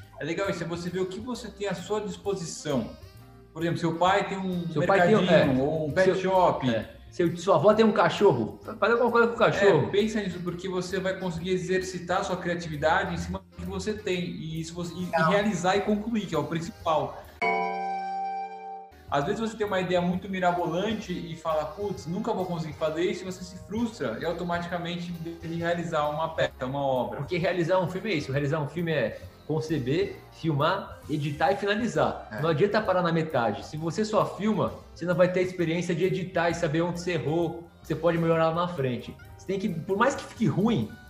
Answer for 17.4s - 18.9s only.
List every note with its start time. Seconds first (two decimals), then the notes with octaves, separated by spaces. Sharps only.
17.42 F#3 A4 D5 F5 G5 B5 C#7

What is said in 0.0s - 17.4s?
É legal isso, é você ver o que você tem à sua disposição. Por exemplo, seu pai tem um seu mercadinho tem um, é, ou um pet seu, shop. É. Seu, sua avó tem um cachorro. Faz alguma coisa com o cachorro. É, pensa nisso, porque você vai conseguir exercitar sua criatividade em cima você tem. E, isso você, e, e realizar e concluir, que é o principal.